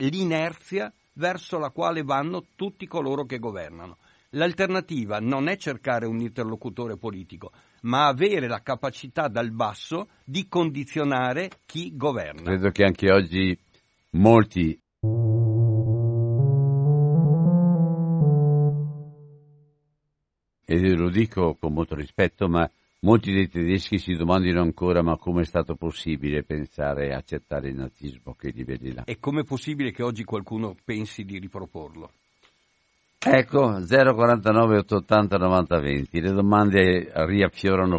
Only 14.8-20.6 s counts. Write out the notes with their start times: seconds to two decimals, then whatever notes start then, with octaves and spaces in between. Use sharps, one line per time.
15.03 A2
15.13 A#2
15.25 A2
15.36 A#2
15.46 A2
15.57 A#2
15.69 A2
15.86 A2
15.94 A#2
16.39 C#3
16.85 D3
17.15 E3
17.25 D3
17.34 E3
17.45 F3
17.75 E3
18.21 D3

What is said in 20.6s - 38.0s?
e lo dico con molto rispetto, ma molti dei tedeschi si domandino ancora ma come è stato possibile pensare e accettare il nazismo a quei livelli là. E come è possibile che oggi qualcuno pensi di riproporlo? Ecco, 049 880 90 20. Le domande riaffiorano